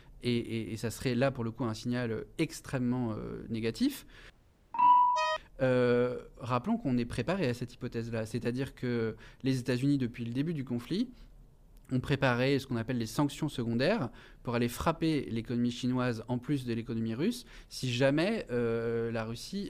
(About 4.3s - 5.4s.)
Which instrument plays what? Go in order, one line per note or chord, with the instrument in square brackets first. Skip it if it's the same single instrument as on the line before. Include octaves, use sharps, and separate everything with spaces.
[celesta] A#5 B5
[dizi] D#5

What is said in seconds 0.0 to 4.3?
et, ça serait là pour le coup un signal extrêmement euh, négatif.